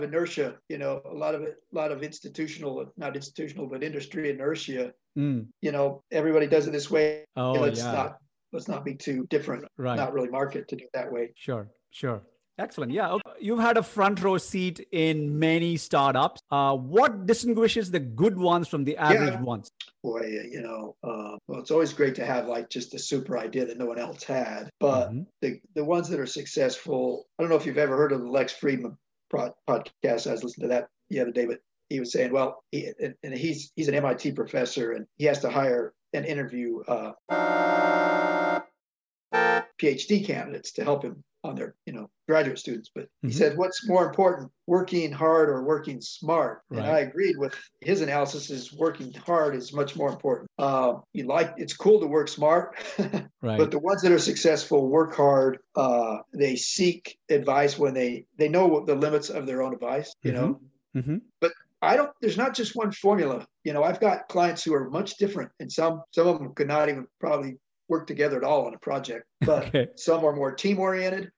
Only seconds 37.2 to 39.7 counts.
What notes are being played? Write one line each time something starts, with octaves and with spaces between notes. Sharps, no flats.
F3 F#3 D4 D#4 F5
F3 A#3 A4 A#4 G5 A5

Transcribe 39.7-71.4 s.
PhD candidates to help him on their you know graduate students but mm-hmm. he said what's more important working hard or working smart right. and i agreed with his analysis is working hard is much more important uh, you like it's cool to work smart right. but the ones that are successful work hard uh, they seek advice when they they know what the limits of their own advice you mm-hmm. know mm-hmm. but I don't. There's not just one formula. You know, I've got clients who are much different, and some some of them could not even probably work together at all on a project. But okay. some are more team oriented,